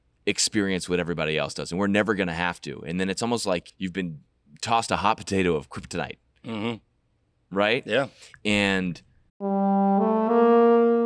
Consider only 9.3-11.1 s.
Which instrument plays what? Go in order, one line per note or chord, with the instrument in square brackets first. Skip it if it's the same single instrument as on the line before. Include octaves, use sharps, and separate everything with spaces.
[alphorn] G3
A3
A#3